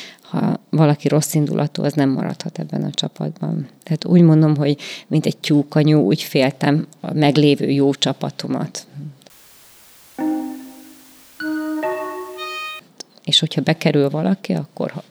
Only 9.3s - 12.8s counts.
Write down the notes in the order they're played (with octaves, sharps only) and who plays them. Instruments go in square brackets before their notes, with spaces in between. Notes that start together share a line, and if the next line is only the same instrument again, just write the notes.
[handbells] C4 D#4
[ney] D#4 [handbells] F#6
[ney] F#4 [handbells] D#5 A5
[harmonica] D#5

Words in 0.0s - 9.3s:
ha valaki rossz indulatú, az nem maradhat ebben a csapatban. Tehát úgy mondom, hogy mint egy tyúkanyú, úgy féltem a meglévő jó csapatomat.